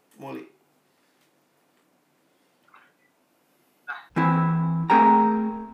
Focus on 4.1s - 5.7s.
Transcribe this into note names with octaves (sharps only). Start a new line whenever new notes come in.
E3 C4 E4
A3 C4 G#4 A#4 G5 A#5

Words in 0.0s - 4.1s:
Muli. Nah,